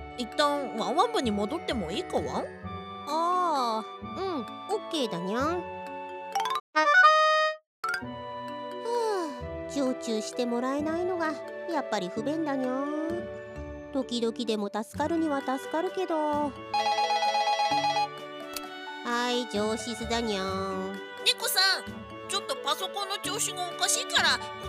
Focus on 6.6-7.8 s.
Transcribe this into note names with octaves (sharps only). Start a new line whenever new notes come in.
D#4
D5
F#5
D#5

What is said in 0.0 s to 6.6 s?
一旦ワンワン部に戻ってもいいかわん？ああうん。OK だにゃん。